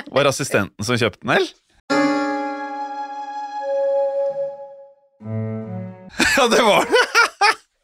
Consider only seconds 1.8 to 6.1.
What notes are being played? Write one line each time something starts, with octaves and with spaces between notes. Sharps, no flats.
C#4 D4 G#4 G#5
C#5
A2
F#3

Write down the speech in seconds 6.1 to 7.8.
ja, det var det!